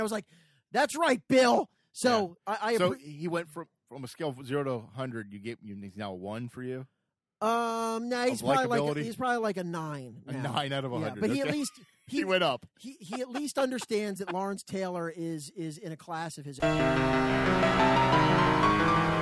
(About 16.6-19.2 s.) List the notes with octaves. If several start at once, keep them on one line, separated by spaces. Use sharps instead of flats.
D#3 E5
C3
C3
C3
C2
F#3
C2 E5
C3 A5
C3 A#5
D#3 B5
F#3
C6
D#3
G#2 C#6
E3
D6
E3